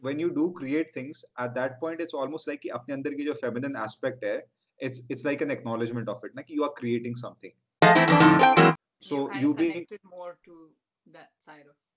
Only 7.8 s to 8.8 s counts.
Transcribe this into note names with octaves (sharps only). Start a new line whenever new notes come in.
F3 A3 G#4 D#5 F5
E3 A3 C4 E4
F2 E3 D4
F2 A2 D3 D#4
C4 A4 G5
E3 F#3 G#3 A#3 C4 E4